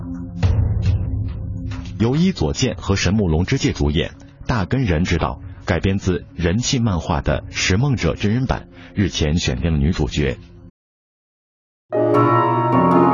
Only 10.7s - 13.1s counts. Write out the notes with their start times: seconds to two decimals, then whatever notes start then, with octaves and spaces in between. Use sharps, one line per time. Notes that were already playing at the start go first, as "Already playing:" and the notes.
11.92 A#2 D4 G#4 D#5
12.14 B2 E4 F4 A#5 C#6 E6
12.54 B2
12.72 F2 C3 F4 A#4 C#5 D5 C#6
12.91 G#3 C#4 E4 F4 D#5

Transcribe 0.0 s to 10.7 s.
由伊佐健和神木隆之介主演，大根仁执导，改编自人气漫画的《食梦者》真人版，日前选定了女主角。